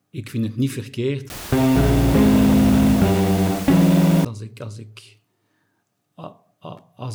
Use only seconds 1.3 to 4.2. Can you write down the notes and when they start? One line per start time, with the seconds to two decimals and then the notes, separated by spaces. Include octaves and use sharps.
1.52 C3
1.76 A#1 C#3
2.13 D#1 C2 G#3 C4
3.01 F#2 G3
3.68 E3 F#3 C#4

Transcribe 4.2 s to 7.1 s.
als ik, als ik als